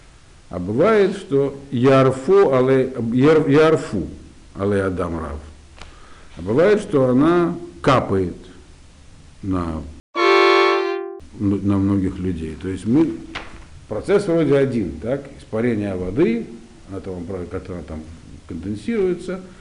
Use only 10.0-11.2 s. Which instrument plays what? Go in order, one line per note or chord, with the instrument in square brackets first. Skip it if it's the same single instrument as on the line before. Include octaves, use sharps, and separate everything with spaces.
[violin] F4 G4 [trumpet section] A4 D5 C#6